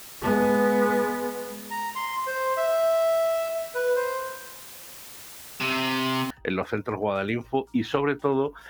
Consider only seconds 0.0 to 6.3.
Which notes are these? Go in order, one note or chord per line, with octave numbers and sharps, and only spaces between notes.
G#3 B3
A#5
C6
C5
E5
B4
C5
C3